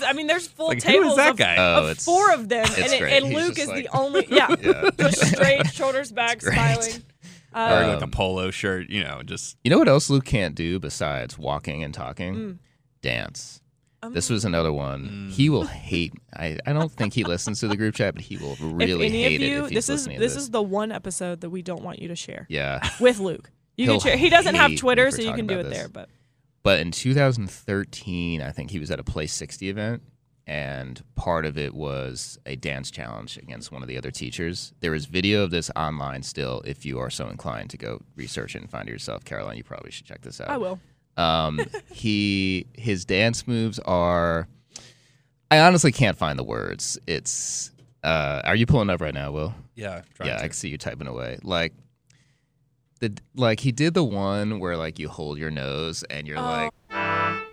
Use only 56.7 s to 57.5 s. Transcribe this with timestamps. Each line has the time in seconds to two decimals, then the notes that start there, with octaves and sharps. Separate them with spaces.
56.90 G2 E3 G3 A4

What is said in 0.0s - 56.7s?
I mean, there's full Like, who is tables that of, guy? Oh, of it's- four of them, it's and, it, great. and Luke is like- the only. Yeah, Yeah. just straight, shoulders back, great. Smiling. Wearing like a Um, polo shirt, you know, just You know what else Luke can't do besides walking and talking? Mm. Dance. Um, This was another one. He will hate. I, I don't think he listens to the group chat, but he will really if any hate of you, it if he's this is this this. is the one episode that we don't want you to share yeah. with Luke. You He'll can share. He doesn't have Twitter, so you can do it this. there. But But in 2013, I think he was at a Play 60 event, and part of it was a dance challenge against one of the other teachers. There is video of this online still. If you are so inclined to go research it and find it yourself, Caroline, you probably should check this out. I will. Um, he his dance moves are. I honestly can't find the words. It's. Uh, are you pulling up right now, Will? yeah, yeah, I can see you typing away. Like the like he did the one where like you hold your nose and you're like